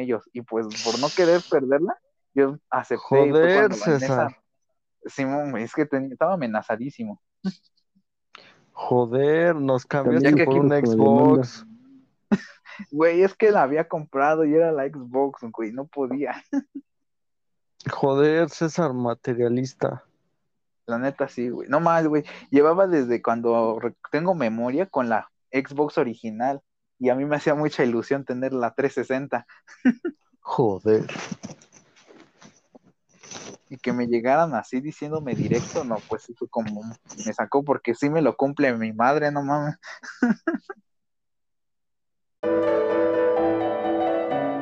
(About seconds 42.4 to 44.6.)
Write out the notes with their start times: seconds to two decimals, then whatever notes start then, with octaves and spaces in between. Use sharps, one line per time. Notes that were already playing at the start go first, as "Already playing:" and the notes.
42.43 A2 B4 D5
42.63 D5
42.67 A4 C#5
42.90 A2 B4 D5
43.13 B4 D5
43.36 A2 E5 G5
43.60 D5 F#5
43.84 A2 D5 F#5
44.00 F#5
44.06 C#5 E5
44.30 C#3 D5 F#5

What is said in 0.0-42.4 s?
ellos. Y pues por no querer perderla, yo acepté. y Joder, Vanessa- César. Simón, es que estaba amenazadísimo. Joder, nos cambiaste que por un quiero con la Xbox. Güey, es que la había comprado y era la Xbox, güey, no podía. Joder, César, materialista. La neta sí, güey. No más, güey. Llevaba desde cuando tengo memoria con la Xbox original. Y a mí me hacía mucha ilusión tener la 360 Joder. y que me llegaran así diciéndome directo, no, pues fue como me sacó porque sí me lo cumple mi madre, no mames.